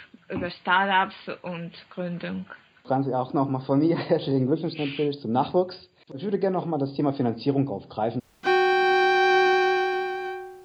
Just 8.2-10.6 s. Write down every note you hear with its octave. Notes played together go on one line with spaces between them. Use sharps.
F#4 G5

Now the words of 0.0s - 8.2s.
über Startups und Gründung. Franzi, auch nochmal von mir herzlichen Glückwunsch natürlich zum Nachwuchs. Ich würde gerne nochmal das Thema Finanzierung aufgreifen.